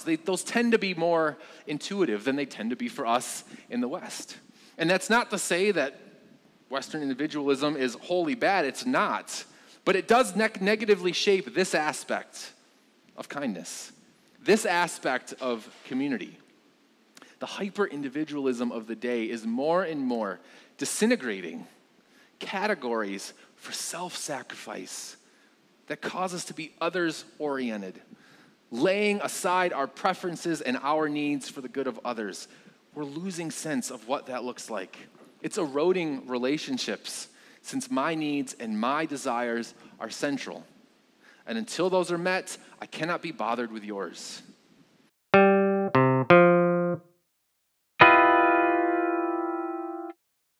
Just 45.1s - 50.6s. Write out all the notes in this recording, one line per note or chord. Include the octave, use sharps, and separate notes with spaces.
G3
C3
F3
E4 F4 G4 B4 D#5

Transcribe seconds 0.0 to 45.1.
They, those tend to be more intuitive than they tend to be for us in the West. And that's not to say that Western individualism is wholly bad. It's not. But it does ne- negatively shape this aspect of kindness, this aspect of community. The hyper individualism of the day is more and more disintegrating categories for self sacrifice that cause us to be others oriented, laying aside our preferences and our needs for the good of others. We're losing sense of what that looks like. It's eroding relationships since my needs and my desires are central. And until those are met, I cannot be bothered with yours.